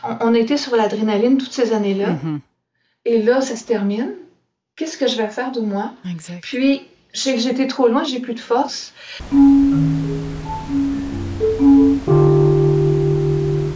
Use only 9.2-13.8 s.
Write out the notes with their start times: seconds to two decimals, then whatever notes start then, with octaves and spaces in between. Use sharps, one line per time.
9.32 C#4
9.72 D#3
10.04 G#4
10.45 A5
10.67 C#4
10.94 G#3
11.10 F#2
11.40 A4
11.59 C#4
11.77 A4
12.07 D3 D#4 F4 G4